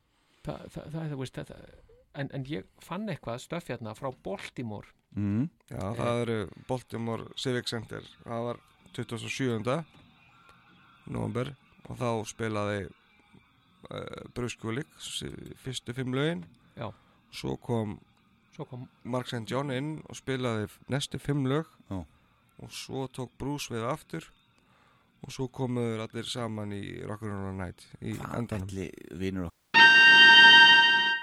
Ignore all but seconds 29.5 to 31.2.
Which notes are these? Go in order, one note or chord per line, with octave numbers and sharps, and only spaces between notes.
A#5 G6